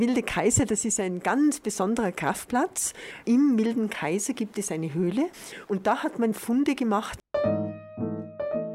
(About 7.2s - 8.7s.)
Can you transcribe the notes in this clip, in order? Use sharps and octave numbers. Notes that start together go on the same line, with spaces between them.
D5
G#2 E3 A3 D#5
G#2 E3 A3
D5
E3 A3 D#5